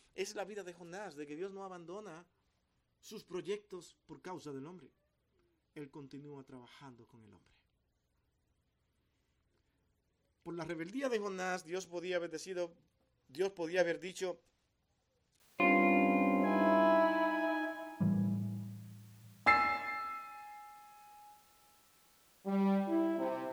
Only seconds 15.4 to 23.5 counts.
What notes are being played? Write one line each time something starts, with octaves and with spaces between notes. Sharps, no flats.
G2 C4 C#4 F4
D#4 E4 G#5
A2 E3 G3
G#5 E6 A6 C7
G3
E4
C3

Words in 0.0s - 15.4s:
es la vida de Jonás, de que Dios no abandona sus proyectos por causa del hombre. Él continúa trabajando con el hombre. Por la rebeldía de Jonás, Dios podía haber decidido, Dios podía haber dicho,